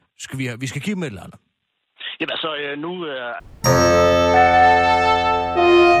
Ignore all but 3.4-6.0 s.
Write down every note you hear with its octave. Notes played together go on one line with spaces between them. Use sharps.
F2 A4 A#5
F#5 A6
F4 D#5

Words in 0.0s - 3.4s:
skal vi, have, vi skal give dem et eller andet. Jamen altså, øh, nu øh,